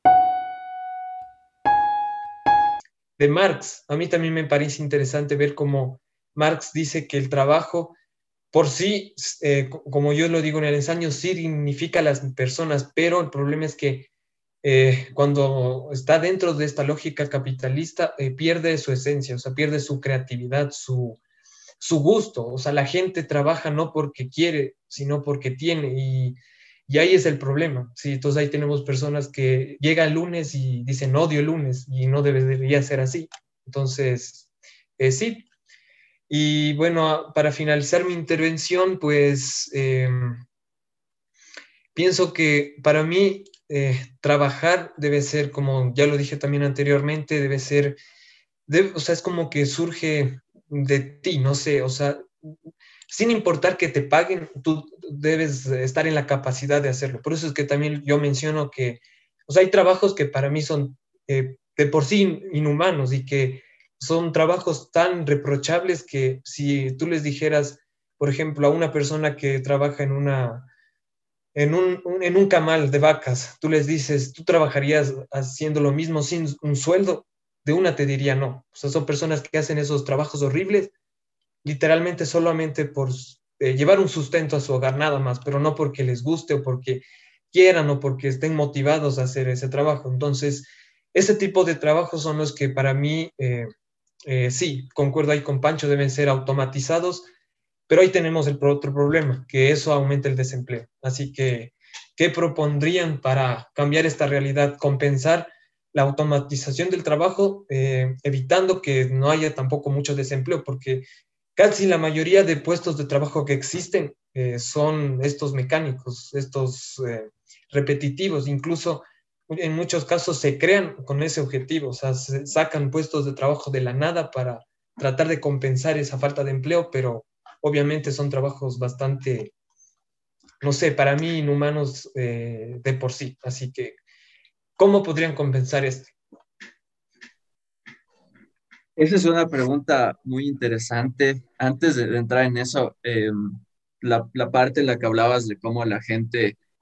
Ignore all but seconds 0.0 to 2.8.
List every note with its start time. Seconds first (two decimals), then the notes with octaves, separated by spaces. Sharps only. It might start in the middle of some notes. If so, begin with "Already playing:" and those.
0.05 F#5
1.66 G#5
2.46 G#5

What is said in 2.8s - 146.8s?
de Marx. A mí también me parece interesante ver cómo Marx dice que el trabajo por sí, eh, como yo lo digo en el ensayo, sí significa las personas, pero el problema es que eh, cuando está dentro de esta lógica capitalista, pierde su esencia, o sea, pierde su creatividad, su, su gusto. O sea, la gente trabaja no porque quiere, sino porque tiene. Y ahí es el problema. ¿sí? Entonces ahí tenemos personas que llegan lunes y dicen odio el lunes y no debería ser así. Entonces, eh, sí. Y bueno, para finalizar mi intervención, pues em, pienso que para mí eh, trabajar debe ser, como ya lo dije también anteriormente, debe ser, o sea, es como que surge de ti, no sé, o sea, sin importar que te paguen, tú debes estar en la capacidad de hacerlo. Por eso es que también yo menciono que, o sea, hay trabajos que para mí son eh, de por sí inhumanos y que son trabajos tan reprochables que si tú les dijeras, por ejemplo, a una persona que trabaja en una en un, en un camal de vacas, tú les dices, tú trabajarías haciendo lo mismo sin un sueldo, de una te diría no. O sea, son personas que hacen esos trabajos horribles, literalmente solamente por eh, llevar un sustento a su hogar, nada más, pero no porque les guste o porque quieran o porque estén motivados a hacer ese trabajo. Entonces, ese tipo de trabajos son los que para mí, eh, eh, sí, concuerdo ahí con Pancho, deben ser automatizados pero ahí tenemos el otro problema, que eso aumenta el desempleo. Así que, ¿qué propondrían para cambiar esta realidad? Compensar la automatización del trabajo, evitando que no haya tampoco mucho desempleo, porque casi la mayoría de puestos de trabajo que existen eh, son estos mecánicos, estos eh, repetitivos, incluso en muchos casos se crean con ese objetivo, o sea, se sacan puestos de trabajo de la nada para tratar de compensar esa falta de empleo, pero obviamente son trabajos bastante, no sé, para mí inhumanos eh, de por sí. Así que, ¿cómo podrían compensar esto? Esa es una pregunta muy interesante. Antes de entrar en eso, eh, la, la, parte en la que hablabas de cómo la gente